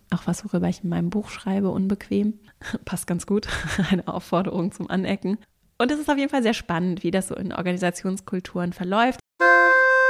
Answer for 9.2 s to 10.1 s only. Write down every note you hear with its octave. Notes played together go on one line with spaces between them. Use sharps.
F4 C5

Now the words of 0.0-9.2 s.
Auch was, worüber ich in meinem Buch schreibe, unbequem. Passt ganz gut. Eine Aufforderung zum Anecken. Und es ist auf jeden Fall sehr spannend, wie das so in Organisationskulturen verläuft.